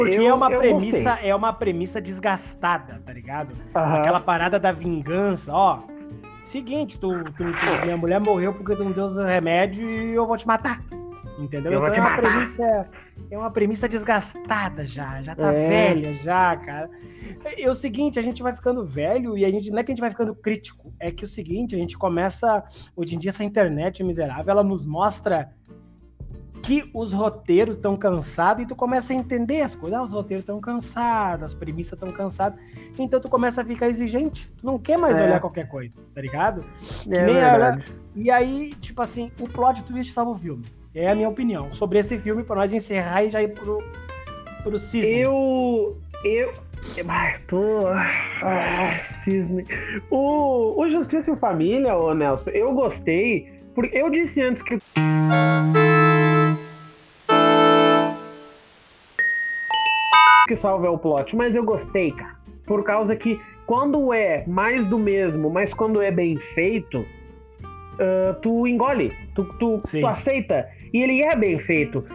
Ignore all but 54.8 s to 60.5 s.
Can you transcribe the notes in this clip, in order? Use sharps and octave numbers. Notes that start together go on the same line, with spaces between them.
D#3
A3 C#5 F5
E4 F4 A4
E3 A3 D4 A4
A#6
A5 F#7
E7
A5 B5 D#6 G6 C#7
F#6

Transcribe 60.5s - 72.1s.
que salva é o plot, mas eu gostei, cara. Por causa que quando é mais do mesmo, mas quando é bem feito, uh, tu engole, tu, tu, tu, aceita. E ele é bem feito.